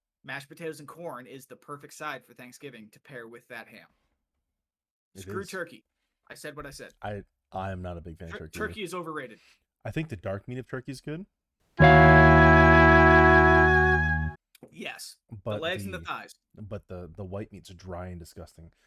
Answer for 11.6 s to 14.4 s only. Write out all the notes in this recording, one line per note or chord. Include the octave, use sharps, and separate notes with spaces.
D#2 E4 F#4 C#5 F5 G#5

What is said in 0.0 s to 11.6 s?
mashed potatoes and corn is the perfect side for Thanksgiving to pair with that ham. It Screw is. turkey. I said what I said. I I am not a big fan of Tur- turkey. turkey is overrated. I think the dark meat of turkey is good,